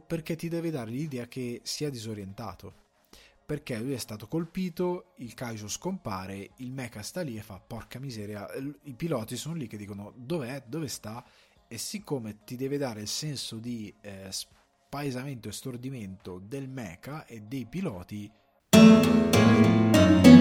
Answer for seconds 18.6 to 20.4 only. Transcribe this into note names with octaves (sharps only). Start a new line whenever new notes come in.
E2 A3
E2
A2 G#3 A#3
F3
F#2 C#4 D#4
E3 B3 C#4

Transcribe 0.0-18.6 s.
Perché ti deve dare l'idea che sia disorientato. Perché lui è stato colpito, il kaiju scompare, il mecha sta lì e fa porca miseria. I piloti sono lì che dicono dov'è, dove sta e siccome ti deve dare il senso di eh, spaesamento e stordimento del mecha e dei piloti,